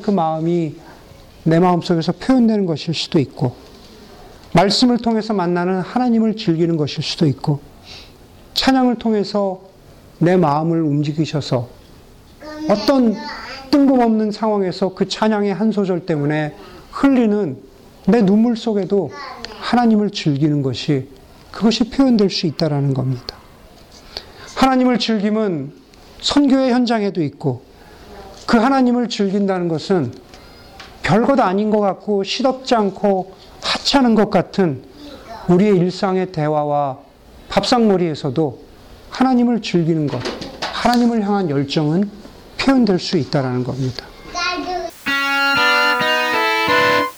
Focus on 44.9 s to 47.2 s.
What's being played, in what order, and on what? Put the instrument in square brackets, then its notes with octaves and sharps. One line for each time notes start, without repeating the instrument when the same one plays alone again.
[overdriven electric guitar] C#4 [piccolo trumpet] F6
[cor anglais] B3 [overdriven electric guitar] D4
[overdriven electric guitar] D#4
[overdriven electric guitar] E4 [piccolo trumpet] A4
[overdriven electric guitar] D4 E4 [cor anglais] B4 [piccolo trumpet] C6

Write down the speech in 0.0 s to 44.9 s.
그 마음이 내 마음속에서 표현되는 것일 수도 있고 말씀을 통해서 만나는 하나님을 즐기는 것일 수도 있고 찬양을 통해서 내 마음을 움직이셔서 어떤 뜬금없는 상황에서 그 찬양의 한 소절 때문에 흘리는 내 눈물 속에도 하나님을 즐기는 것이 그것이 표현될 수 있다라는 겁니다. 하나님을 즐김은 선교의 현장에도 있고 그 하나님을 즐긴다는 것은 별것 아닌 것 같고 시덥지 않고 하찮은 것 같은 우리의 일상의 대화와 밥상머리에서도 하나님을 즐기는 것, 하나님을 향한 열정은 표현될 수 있다라는 겁니다.